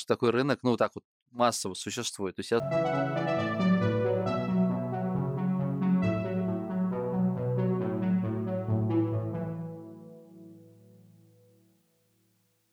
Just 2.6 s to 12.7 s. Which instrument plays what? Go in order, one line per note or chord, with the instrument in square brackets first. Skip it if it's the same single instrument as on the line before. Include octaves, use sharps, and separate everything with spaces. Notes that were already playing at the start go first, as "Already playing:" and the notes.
Already playing: [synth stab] C#3 F#3 E5
E3 E5
F#5
C#3 E5
E3 D5
E5
A2 D5
F#3 D5
A2 B4
F#3
B2 E5
F#3
B2
F#3
C#3
F#3
C#3
F#3
A2 E5
F#3
A2
F#3
B2
F#3
B2
F#3
A2
F#3
A2
F#3
A2
E3
A2
E3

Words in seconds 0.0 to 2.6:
что такой рынок, ну, так вот массово существует. То есть я